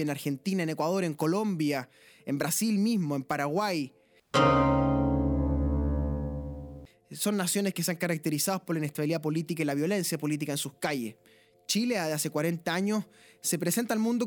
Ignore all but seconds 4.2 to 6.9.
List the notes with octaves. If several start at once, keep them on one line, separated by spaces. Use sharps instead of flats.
D2 C#3 C4 D#4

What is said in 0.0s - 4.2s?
en Argentina, en Ecuador, en Colombia, en Brasil mismo, en Paraguay.